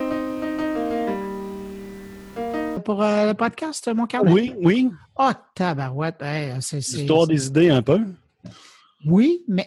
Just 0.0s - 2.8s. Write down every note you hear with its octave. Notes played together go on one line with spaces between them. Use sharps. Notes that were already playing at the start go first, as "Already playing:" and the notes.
Already playing: C4 D#4
D#4
D#4
D#4
A#3
A#3
G3
A#3
D#4